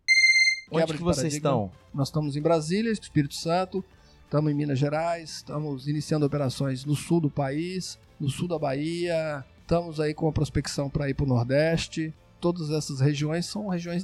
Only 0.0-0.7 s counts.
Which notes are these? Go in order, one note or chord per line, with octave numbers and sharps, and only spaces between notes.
C7